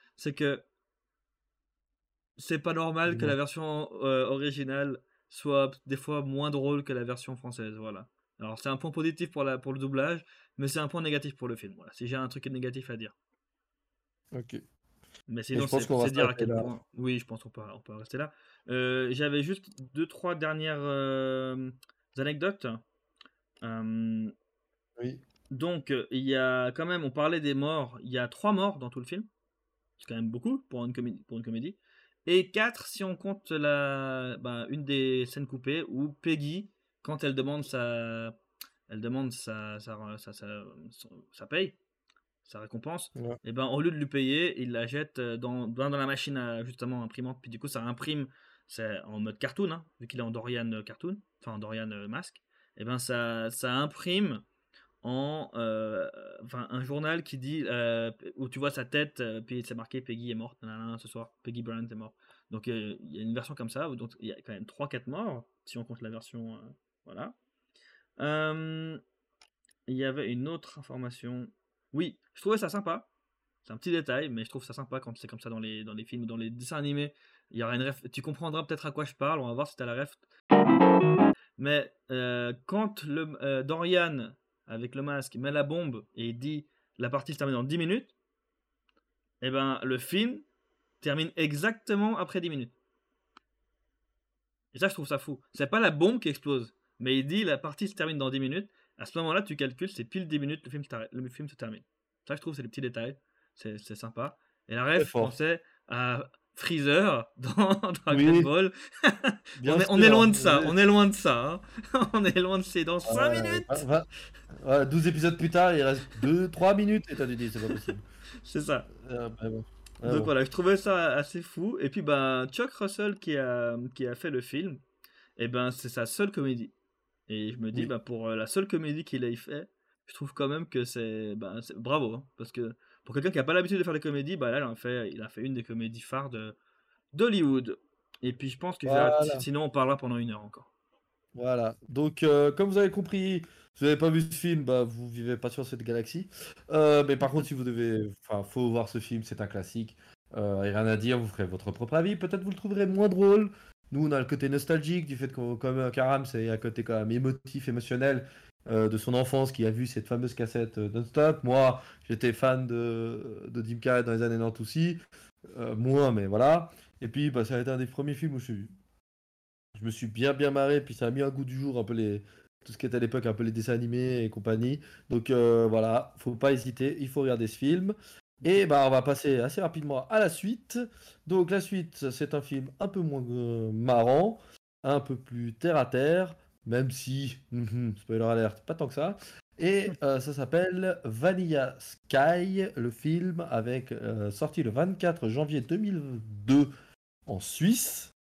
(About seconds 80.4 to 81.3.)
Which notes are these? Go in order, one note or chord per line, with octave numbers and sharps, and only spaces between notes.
D3 G3 A3 F#4 A#4 D5
A2 C#3 F3 B3 C4 E4
F#3 C#4 E4 A4 A#4 C5
D#3 F#4
G#2 F#3 G#3 B3 C#4 D#4